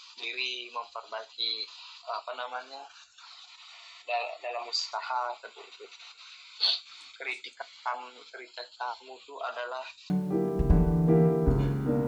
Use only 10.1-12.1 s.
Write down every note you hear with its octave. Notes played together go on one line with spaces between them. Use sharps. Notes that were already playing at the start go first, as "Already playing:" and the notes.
Already playing: D3 F#3
A#3 E4 G4
D3
D3 E3
A#3 E4 G4
C#2 C#3
B2 A#3 D4